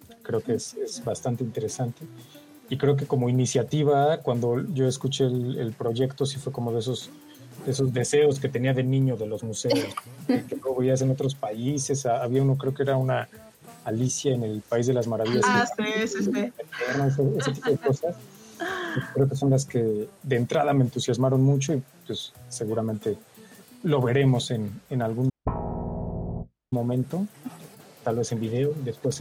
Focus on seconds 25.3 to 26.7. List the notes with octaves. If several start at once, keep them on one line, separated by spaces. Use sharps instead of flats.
D#1 A#1 F#2 B2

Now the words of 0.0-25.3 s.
creo que es, es bastante interesante. Y creo que como iniciativa, cuando yo escuché el, el proyecto, sí fue como de esos, de esos deseos que tenía de niño de los museos, que, que luego veías en otros países. Había uno, creo que era una Alicia en el País de las Maravillas. Ah, sí, sí, sí. Ese, tipo de cosas. Creo que son las que de entrada me entusiasmaron mucho y pues seguramente lo veremos en, en algún